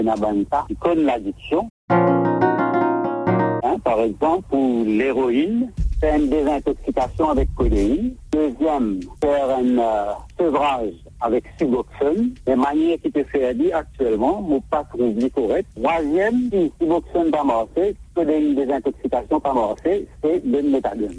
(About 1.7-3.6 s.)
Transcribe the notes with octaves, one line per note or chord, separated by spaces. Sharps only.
A#2 F3 B3 C#4 F4
C#4
D#4
D#4 F#4
C#4 F4
F4
D#4
C#4
A#2 F#3 A#3 D#4
D#4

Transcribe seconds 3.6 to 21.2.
Hein, par exemple, pour l'héroïne, c'est une désintoxication avec codéine. Deuxième, faire un euh, sevrage avec Suboxone, les manières qui te fait dire actuellement, mon pas trouvé correct. Troisième, si Suboxone pas marché, que des désintoxications pas marché, c'est le méthadone.